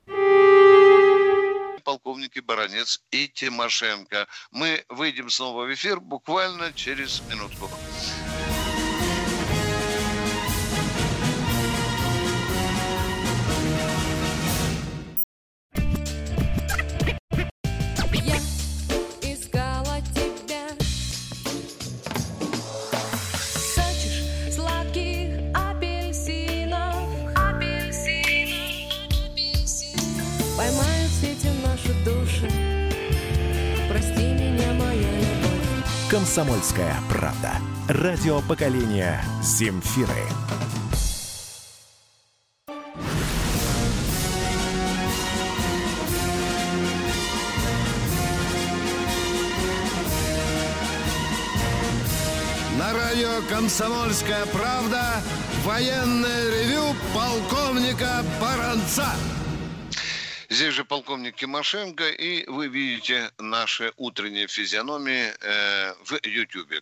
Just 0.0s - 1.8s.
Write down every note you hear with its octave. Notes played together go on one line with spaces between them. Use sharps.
G4 G#4